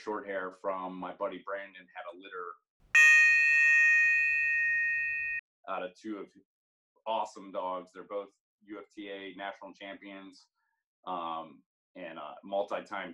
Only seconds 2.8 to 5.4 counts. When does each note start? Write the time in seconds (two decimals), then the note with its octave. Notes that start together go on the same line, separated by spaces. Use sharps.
2.95 A#6 D#7 E7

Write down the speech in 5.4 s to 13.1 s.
out of two of awesome dogs. They're both UFTA national champions um, and uh, multi-time